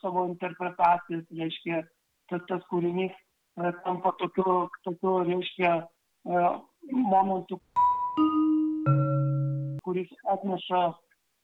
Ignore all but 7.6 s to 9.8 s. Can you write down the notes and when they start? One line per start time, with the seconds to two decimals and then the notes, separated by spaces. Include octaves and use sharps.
7.76 B5
8.17 D#4
8.86 C#3